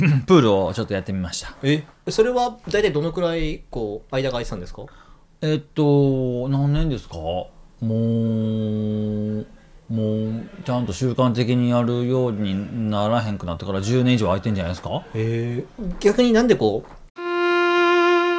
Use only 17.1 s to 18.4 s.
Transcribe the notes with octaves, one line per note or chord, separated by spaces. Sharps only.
F4